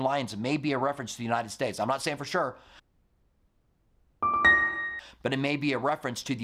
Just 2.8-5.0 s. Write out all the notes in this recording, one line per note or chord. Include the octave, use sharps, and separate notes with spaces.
D6
D6
A#6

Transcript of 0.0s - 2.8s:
lions may be a reference to the United States. I'm not saying for sure,